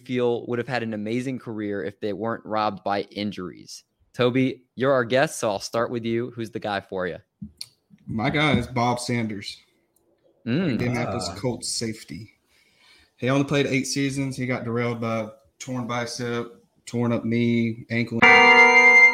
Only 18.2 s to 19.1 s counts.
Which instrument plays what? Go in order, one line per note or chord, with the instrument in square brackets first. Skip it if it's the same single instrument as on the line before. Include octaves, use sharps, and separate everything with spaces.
[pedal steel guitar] B3 G4 A#4 [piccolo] C7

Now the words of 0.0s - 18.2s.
feel would have had an amazing career if they weren't robbed by injuries? Toby, you're our guest, so I'll start with you. Who's the guy for you? My guy is Bob Sanders, mm, Indianapolis uh, Colts safety. He only played eight seasons. He got derailed by torn bicep, torn up knee, ankle